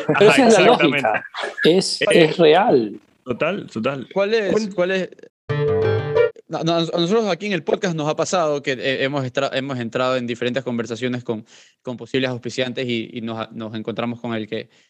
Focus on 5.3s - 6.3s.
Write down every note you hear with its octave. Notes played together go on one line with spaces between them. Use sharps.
D3
G2
G#2 G3
D3
A#4 B4 D5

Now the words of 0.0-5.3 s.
esa es la lógica, es, es real. Total, total. ¿Cuál es, cuál es?